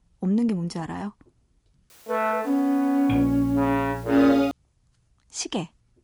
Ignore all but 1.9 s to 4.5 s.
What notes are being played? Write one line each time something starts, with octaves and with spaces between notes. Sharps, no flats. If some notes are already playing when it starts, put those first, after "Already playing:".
A3 B4
B3 C#4
A#1
C#3
A#2 C#4 G#4 F5 D#6